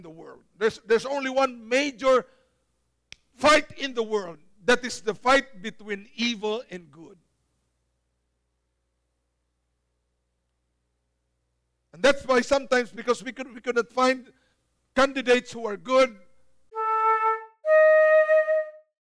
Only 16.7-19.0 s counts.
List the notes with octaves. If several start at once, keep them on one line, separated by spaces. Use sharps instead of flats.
A4
D#5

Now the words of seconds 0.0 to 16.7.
the world. There's, there's only one major fight in the world. That is the fight between evil and good. And that's why sometimes, because we could we could not find candidates who are good,